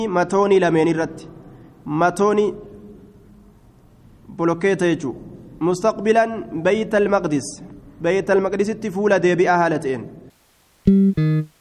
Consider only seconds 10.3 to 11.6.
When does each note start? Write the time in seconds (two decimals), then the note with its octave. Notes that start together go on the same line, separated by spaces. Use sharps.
10.87 G3
11.17 D#3